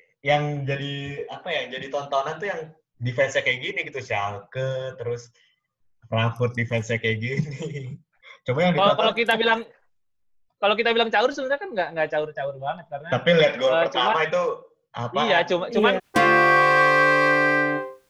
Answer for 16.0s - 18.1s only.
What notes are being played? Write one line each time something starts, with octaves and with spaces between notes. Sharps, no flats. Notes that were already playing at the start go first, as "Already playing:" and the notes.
D3 F4 G4 C5 C#6